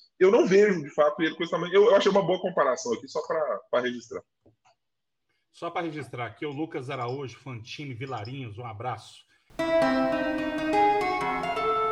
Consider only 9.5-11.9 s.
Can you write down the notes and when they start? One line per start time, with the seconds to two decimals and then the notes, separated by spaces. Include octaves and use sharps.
9.59 E4
9.82 C4
10.12 D#4
10.38 D#4
10.58 D#4
10.73 G#4
11.01 F#4
11.21 F2
11.43 F5
11.56 A4